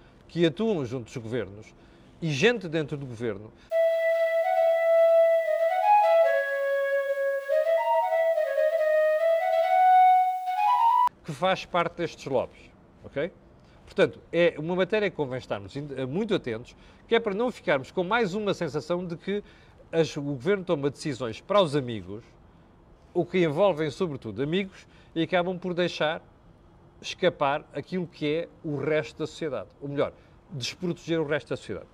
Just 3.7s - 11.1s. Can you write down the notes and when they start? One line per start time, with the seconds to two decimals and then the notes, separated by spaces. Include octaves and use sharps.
3.71 E5
4.43 F#5
4.55 E5
5.46 D#5
5.58 E5
5.70 F#5
5.82 G#5
6.03 E5
6.24 C#5
7.09 C#5
7.40 C#5
7.51 D#5
7.65 E5
7.79 A#5
7.92 E5
8.01 F#5
8.11 E5
8.35 D#5
8.46 C#5
8.56 D#5
8.71 E5
8.78 D#5
9.19 E5
9.40 F#5
9.51 E5
9.63 F#5
10.47 F#5
10.57 G#5
10.67 B5
10.78 A#5
10.89 B5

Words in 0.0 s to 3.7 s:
que atuam junto dos governos e gente dentro do governo